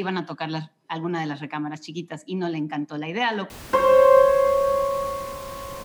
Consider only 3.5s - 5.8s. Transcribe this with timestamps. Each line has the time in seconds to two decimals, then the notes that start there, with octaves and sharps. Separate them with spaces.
3.73 C5 C#5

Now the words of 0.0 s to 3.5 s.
iban a tocar las, alguna de las recámaras chiquitas y no le encantó la idea, lo